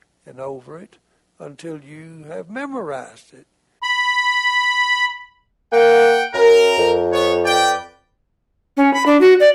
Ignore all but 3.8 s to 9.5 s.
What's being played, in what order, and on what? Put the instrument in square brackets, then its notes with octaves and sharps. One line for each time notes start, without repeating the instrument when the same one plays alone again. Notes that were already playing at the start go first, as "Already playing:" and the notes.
[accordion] B5
[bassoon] A#3 [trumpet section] F#5 G5
[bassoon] F#2 [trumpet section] A#4
[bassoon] F2
[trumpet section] B3 C#5
B4 D5 G5
[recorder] C#4
B5
D4
F#4
D5